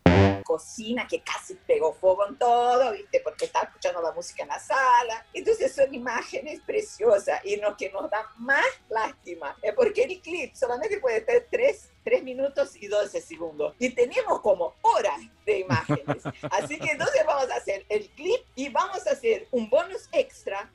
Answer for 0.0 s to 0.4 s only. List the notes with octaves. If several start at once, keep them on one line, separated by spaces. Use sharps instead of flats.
F2
G2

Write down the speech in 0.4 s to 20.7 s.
cocina, que casi pegó fuego en todo, ¿viste? Porque estaba escuchando la música en la sala. Entonces son imágenes preciosas y lo que nos da más lástima es porque el clip solamente puede tener tres, tres minutos y 12 segundos y tenemos como horas de imágenes. Así que entonces vamos a hacer el clip y vamos a hacer un bonus extra